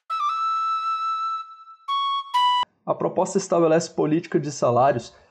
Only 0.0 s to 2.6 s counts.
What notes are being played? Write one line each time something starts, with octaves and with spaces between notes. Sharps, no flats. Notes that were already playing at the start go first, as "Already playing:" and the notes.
E6
D6
E6
C#6
B5